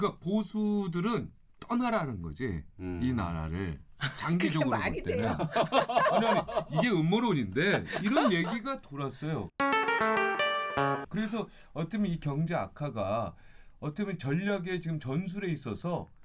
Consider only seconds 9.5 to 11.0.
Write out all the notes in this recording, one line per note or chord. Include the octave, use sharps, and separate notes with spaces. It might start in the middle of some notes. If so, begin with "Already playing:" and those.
C#4
A4
A#4
A3
G4
D5
C#3